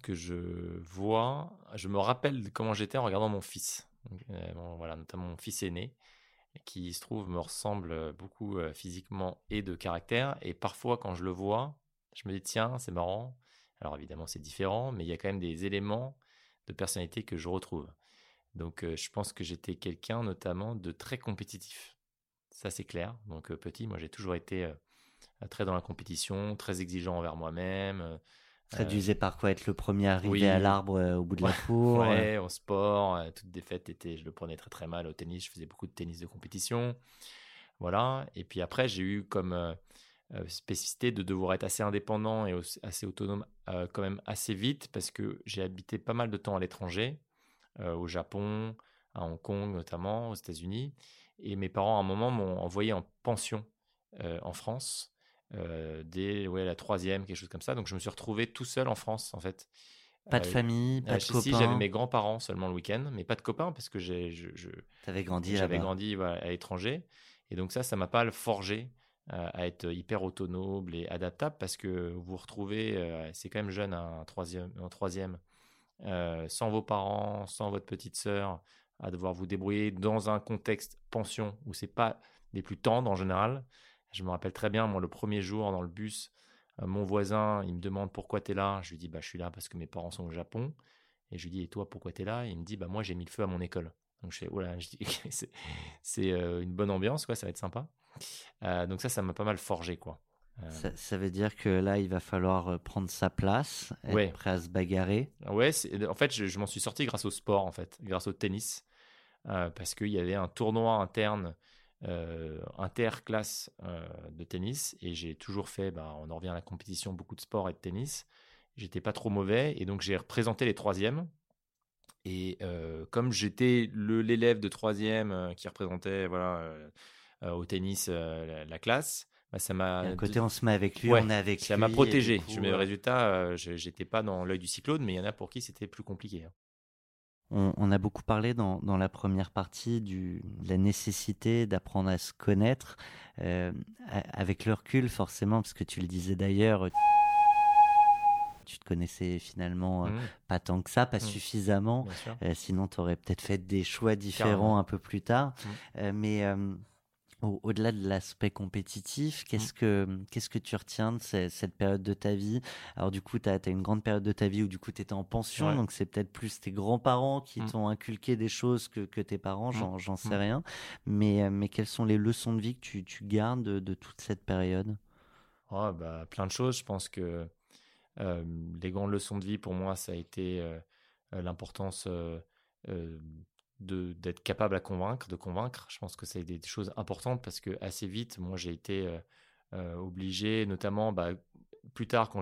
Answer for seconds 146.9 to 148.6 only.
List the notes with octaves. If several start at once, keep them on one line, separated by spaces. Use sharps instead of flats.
G#5